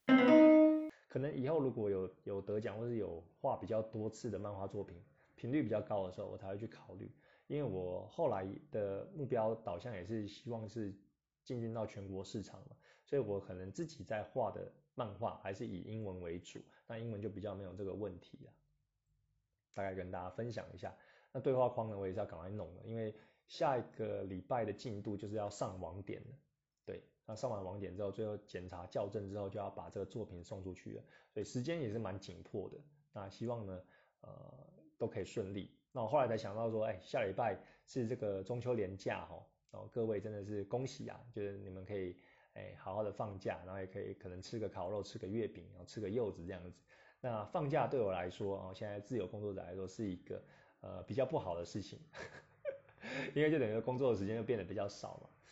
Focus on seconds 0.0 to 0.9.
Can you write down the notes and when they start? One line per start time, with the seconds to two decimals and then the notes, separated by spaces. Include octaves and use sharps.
0.09 C4
0.18 B3
0.28 D#4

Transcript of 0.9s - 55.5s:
可能以后如果有有得奖或是有画比较多次的漫画作品，频率比较高的时候，我才会去考虑。因为我后来的目标导向也是希望是进军到全国市场嘛，所以我可能自己在画的漫画还是以英文为主，那英文就比较没有这个问题了。大概跟大家分享一下，那对话框呢，我也是要赶快弄了，因为下一个礼拜的进度就是要上网点了。对，那上完网点之后，最后检查校正之后，就要把这个作品送出去了，所以时间也是蛮紧迫的。那希望呢，呃，都可以顺利。那我后来才想到说，哎，下礼拜是这个中秋连假哈，然后各位真的是恭喜啊，就是你们可以哎好好的放假，然后也可以可能吃个烤肉，吃个月饼，然后吃个柚子这样子。那放假对我来说啊，现在自由工作者来说是一个呃比较不好的事情，因为就等于工作的时间就变得比较少嘛。